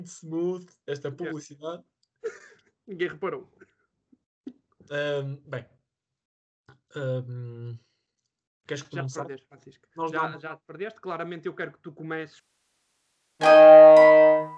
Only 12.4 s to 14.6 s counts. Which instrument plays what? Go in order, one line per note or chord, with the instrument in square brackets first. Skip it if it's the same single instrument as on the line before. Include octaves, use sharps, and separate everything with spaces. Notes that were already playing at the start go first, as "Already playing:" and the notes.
[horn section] D#3 [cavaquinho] D#5 G5 G#5
[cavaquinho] B5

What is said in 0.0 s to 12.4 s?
smooth esta publicidade. Ninguém reparou. Um, bem, um, Queres que já te perdeste, Francisco. Nós já, vamos... já te perdeste. Claramente eu quero que tu comeces